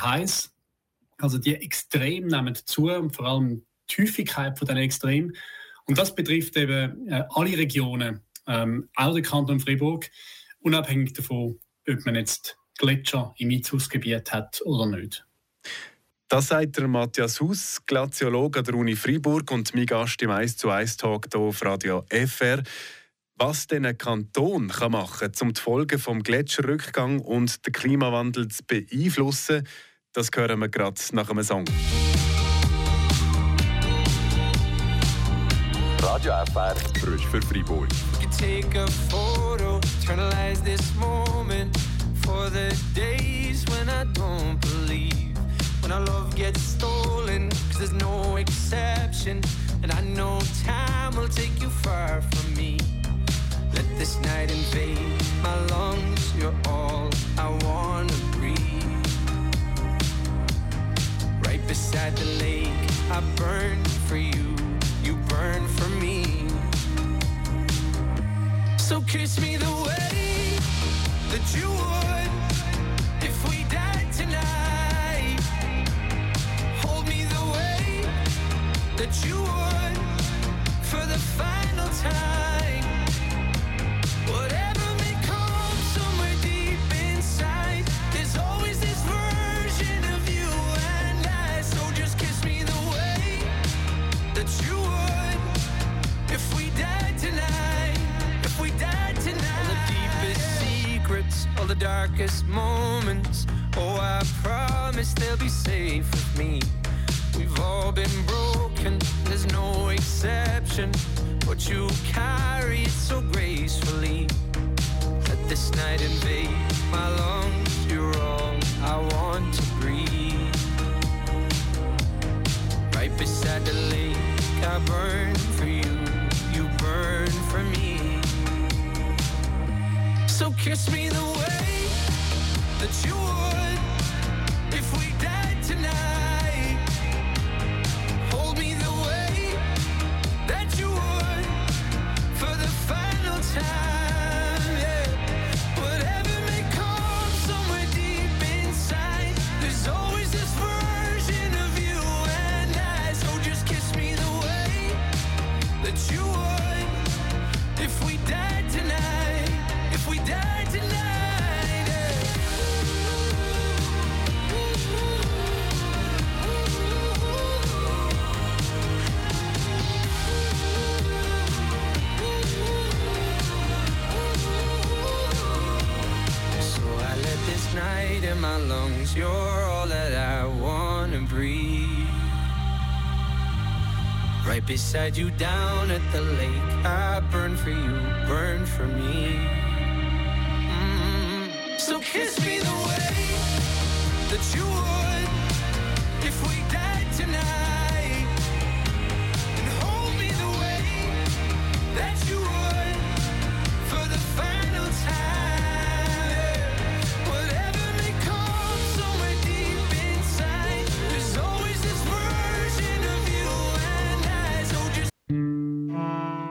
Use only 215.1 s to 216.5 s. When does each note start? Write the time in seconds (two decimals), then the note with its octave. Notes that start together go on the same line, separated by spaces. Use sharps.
215.30 D3
215.91 E3